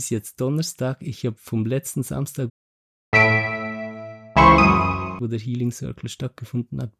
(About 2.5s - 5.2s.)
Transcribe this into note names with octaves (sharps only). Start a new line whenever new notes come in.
A2 E5 B6 D7
C#2 E3 E4 C5 C#6
F#2 D#6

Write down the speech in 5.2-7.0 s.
wo der Healing Circle stattgefunden hat,